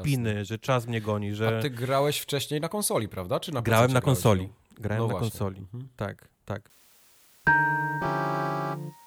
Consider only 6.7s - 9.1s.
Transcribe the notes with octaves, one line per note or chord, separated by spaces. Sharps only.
D3 D#3 A#5 G6
D3 F3 C#4 E4 G4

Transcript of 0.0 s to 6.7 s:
spiny, że czas mnie goni, że A ty grałeś wcześniej na konsoli, prawda? Czy na grałem na grałeś? konsoli. Grałem No na właśnie. konsoli. Mhm. Tak, tak.